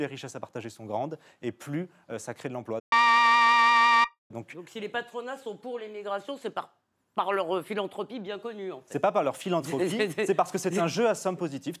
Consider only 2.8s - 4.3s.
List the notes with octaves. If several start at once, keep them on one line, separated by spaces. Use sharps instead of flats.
A#5 D6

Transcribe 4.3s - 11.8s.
Donc, si les patronats sont pour l'immigration, c'est par par leur philanthropie bien connue. En fait. C'est pas par leur philanthropie, c'est parce que c'est un jeu à somme positive.